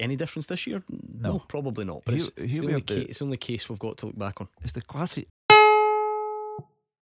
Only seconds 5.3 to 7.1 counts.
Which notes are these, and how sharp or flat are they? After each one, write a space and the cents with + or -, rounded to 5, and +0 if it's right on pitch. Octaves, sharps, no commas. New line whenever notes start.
G#4 +40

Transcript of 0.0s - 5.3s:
any difference this year? No, no probably not. But it's, it's, the only the, it's the only case we've got to look back on. It's the classic